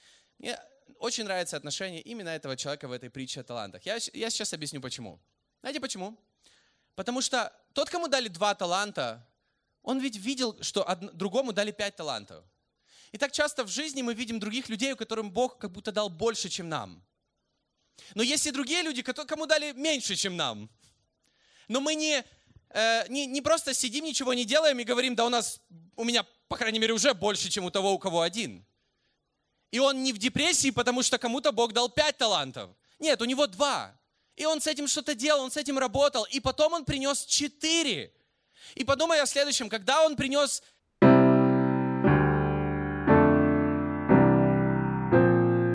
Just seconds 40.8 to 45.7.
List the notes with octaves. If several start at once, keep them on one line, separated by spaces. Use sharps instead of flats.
C3 G3 C4 E4
D2 D3 G3
F2 D3 A3 D4 A4
C2 C3 E3 G3 D4
A#2 F3 C4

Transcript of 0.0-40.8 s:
Мне очень нравится отношение именно этого человека в этой притче о талантах. Я, я сейчас объясню почему. Знаете почему? Потому что тот, кому дали два таланта, он ведь видел, что од... другому дали пять талантов. И так часто в жизни мы видим других людей, которым Бог как будто дал больше, чем нам. Но есть и другие люди, кому дали меньше, чем нам. Но мы не э, не, не просто сидим, ничего не делаем и говорим, да у нас, у меня, по крайней мере, уже больше, чем у того, у кого один. И он не в депрессии, потому что кому-то Бог дал пять талантов. Нет, у него два. И он с этим что-то делал, он с этим работал. И потом он принес четыре. И подумай о следующем, когда он принес